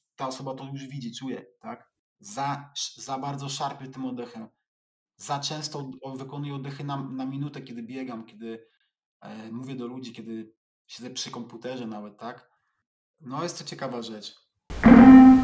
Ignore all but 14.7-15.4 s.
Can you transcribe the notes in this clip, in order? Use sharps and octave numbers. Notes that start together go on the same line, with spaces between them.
A#3
C4
A#3
C4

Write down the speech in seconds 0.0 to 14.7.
ta osoba to już widzi, czuje, tak, za, za bardzo szarpie tym oddechem, za często wykonuję oddechy na, na minutę, kiedy biegam, kiedy mówię do ludzi, kiedy siedzę przy komputerze nawet, tak? No jest to ciekawa rzecz.